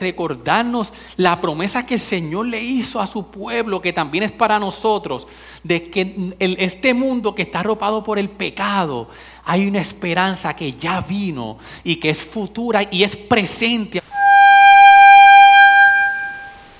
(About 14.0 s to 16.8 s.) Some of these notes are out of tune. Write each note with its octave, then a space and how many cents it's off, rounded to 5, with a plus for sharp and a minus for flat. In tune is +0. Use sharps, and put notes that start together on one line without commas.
G5 +25